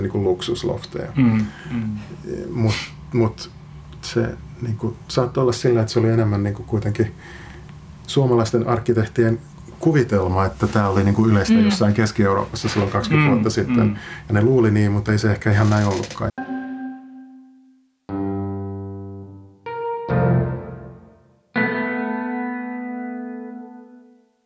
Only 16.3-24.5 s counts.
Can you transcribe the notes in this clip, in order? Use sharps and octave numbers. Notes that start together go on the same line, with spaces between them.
C4
G2
A#4
C2 F2 F3 A3
A3 B3